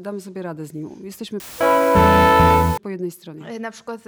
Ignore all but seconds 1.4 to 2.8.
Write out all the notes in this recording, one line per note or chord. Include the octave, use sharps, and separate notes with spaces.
C#4 E4 B4
E2 G3 A4
E2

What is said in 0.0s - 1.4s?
damy sobie radę z nim. Jesteśmy